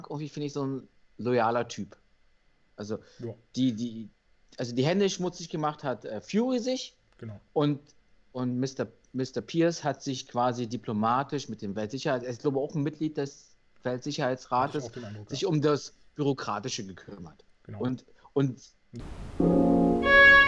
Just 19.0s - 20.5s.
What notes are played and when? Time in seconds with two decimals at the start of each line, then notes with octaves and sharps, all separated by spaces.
19.40 F3 A#3 C#4 G#4
20.04 C#5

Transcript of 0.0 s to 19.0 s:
irgendwie, finde ich, so ein loyaler Typ. Also ja. die, die, also die Hände schmutzig gemacht hat äh, Fury sich. Genau. Und, und Mr. Mr. Pierce hat sich quasi diplomatisch mit dem Weltsicherheits, ich glaube auch ein Mitglied des Weltsicherheitsrates, Eindruck, sich ja. um das Bürokratische gekümmert. Genau. Und, und Und